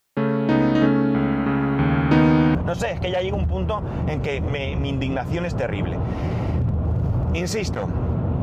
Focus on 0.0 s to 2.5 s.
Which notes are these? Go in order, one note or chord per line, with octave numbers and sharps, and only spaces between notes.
C#3 A3 C#4
C#2 B3 D#4
D#4
C#3 A3 C#4
C#2
C#3
D#2
D#3 B3 D#4